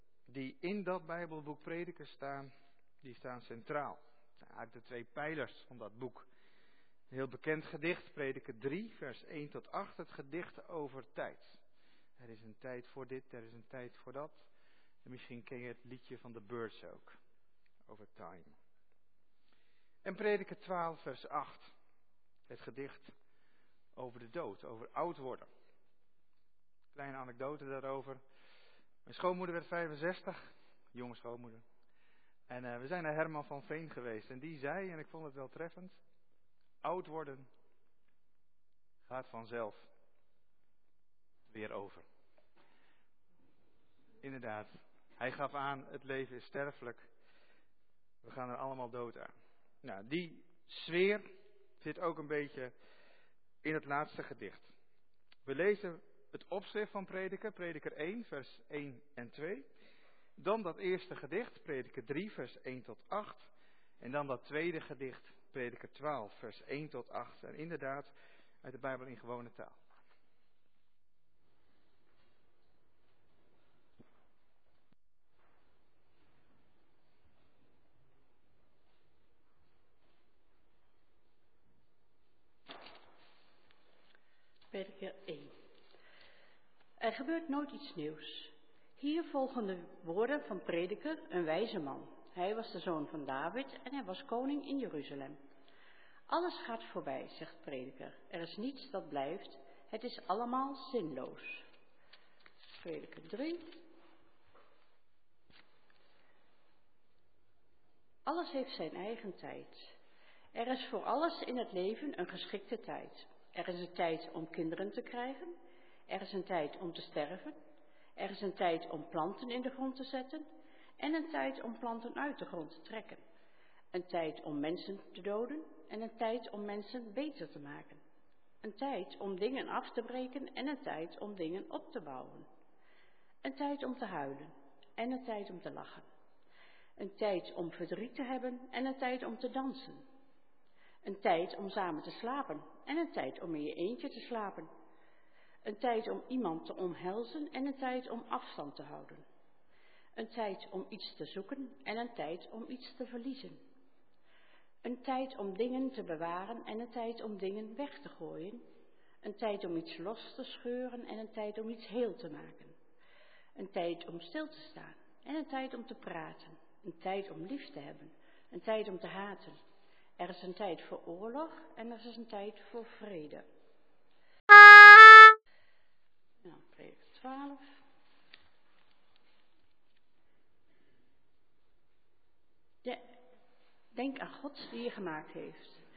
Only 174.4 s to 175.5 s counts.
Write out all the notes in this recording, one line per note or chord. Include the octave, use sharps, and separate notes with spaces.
G#4
A4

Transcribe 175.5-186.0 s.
Nou, preek 12. De, denk aan God die je gemaakt heeft.